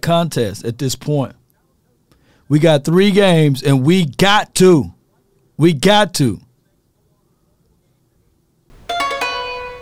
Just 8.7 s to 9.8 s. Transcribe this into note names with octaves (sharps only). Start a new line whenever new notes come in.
F5
C#5
C#5
B4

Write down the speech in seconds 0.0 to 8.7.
contest at this point. We got three games and we got to. We got to.